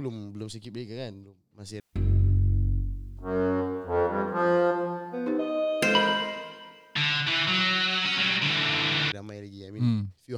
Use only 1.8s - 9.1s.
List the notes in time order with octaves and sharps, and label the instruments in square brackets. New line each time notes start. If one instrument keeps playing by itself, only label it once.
[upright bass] F#1
[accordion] F#2
F2
G2
F3
[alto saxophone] B3
[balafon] D#4 G4 C5
[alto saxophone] D#5
[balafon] G#3 A4 [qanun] C5
[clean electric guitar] A#4 B5
[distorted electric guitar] D3
E3
F#3
C#4
F#3 G3
D3 E3